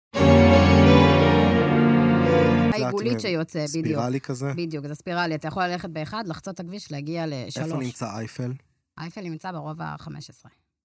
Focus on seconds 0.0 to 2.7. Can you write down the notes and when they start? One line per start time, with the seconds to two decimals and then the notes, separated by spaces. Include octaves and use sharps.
0.15 F2 D3 G3 A#3 C#4 C#5
0.50 C#5
0.85 B4
1.19 A#4
1.53 F#2 D3 F3 A#3
2.23 B4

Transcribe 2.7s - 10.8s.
עיגולית שיוצא, בדיוק. ספירלי כזה? בדיוק, זה ספירלי. אתה יכול ללכת באחד, לחצות את הכביש, להגיע לשלוש. איפה נמצא אייפל? אייפל נמצא ברובע ה-15.